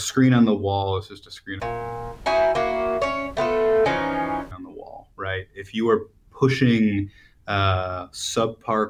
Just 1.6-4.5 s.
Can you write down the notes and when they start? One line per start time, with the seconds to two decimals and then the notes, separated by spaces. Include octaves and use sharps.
1.62 A#2
2.26 D#4 E4 F#4 G#5
2.55 A#3 E4 F#4
3.02 C#4 C#5
3.37 A3 B3 F4 A4
3.86 E3 F3 C#4 D#4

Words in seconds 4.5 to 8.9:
on the wall, right? If you are pushing uh, subpar